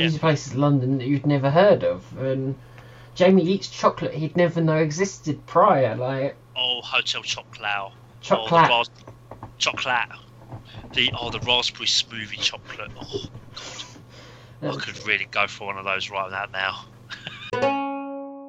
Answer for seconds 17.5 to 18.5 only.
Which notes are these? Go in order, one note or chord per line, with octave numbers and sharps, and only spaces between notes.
B3
C#4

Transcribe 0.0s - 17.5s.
you to places in London that you'd never heard of, and Jamie eats chocolate he'd never know existed prior, like Oh, Hotel Chocolat. chocolate. Oh, ras- chocolate. The oh, the raspberry smoothie chocolate. Oh, I um, could really go for one of those right now.